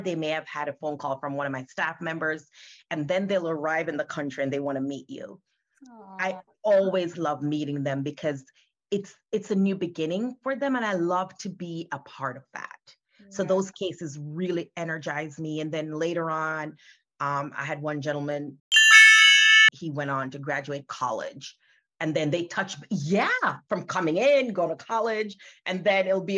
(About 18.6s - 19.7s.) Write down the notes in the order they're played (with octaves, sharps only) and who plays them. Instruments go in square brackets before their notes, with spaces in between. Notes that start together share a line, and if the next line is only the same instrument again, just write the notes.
[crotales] A6 F7 G7
E6 G#6 C#7 E7
C#7 F#7